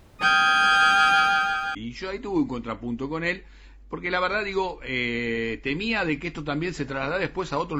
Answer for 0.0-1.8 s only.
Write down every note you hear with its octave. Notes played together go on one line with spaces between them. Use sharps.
G5 D#6 F6 G6 G#6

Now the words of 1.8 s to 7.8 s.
Y yo ahí tuve un contrapunto con él, porque la verdad digo, eh, temía de que esto también se trasladara después a otros